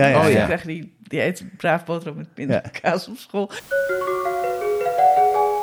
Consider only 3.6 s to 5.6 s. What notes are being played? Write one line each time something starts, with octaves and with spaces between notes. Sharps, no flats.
C#5 F#6
F#4 F6
C#6
F#4 D6
F#4 F5
B4
G#4
B4 F5
D5 F#5
G#4 F#5
G#4 G#5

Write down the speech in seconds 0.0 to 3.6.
Ja, ja, Dus die ja. krijgen die, die eten braaf boterham met pindakaas op school.